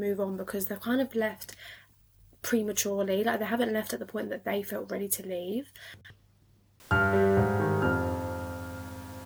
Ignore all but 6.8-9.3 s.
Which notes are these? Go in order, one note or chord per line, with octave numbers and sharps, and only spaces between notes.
G2 F6
G3
G#2
D#3 G3
F2 F6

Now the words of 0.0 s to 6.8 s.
move on because they've kind of left prematurely, like they haven't left at the point that they felt ready to leave.